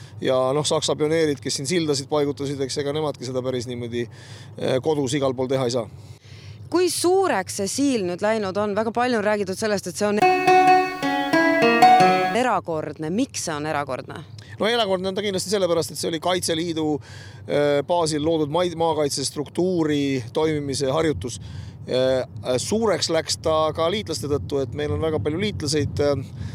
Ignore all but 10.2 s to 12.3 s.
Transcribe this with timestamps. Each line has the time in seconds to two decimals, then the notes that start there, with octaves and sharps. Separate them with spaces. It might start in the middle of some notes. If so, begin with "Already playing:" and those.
10.22 F#4
10.47 F#4
10.67 F#4
11.02 C#4
11.33 E4
11.62 A#3
11.82 F#5
12.00 F#3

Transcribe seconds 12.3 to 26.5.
erakordne, miks see on erakordne? no erakordne on ta kindlasti sellepärast, et see oli Kaitseliidu äh, baasil loodud maakaitsestruktuuri toimimise harjutus. Äh, suureks läks ta ka liitlaste tõttu, et meil on väga palju liitlaseid äh,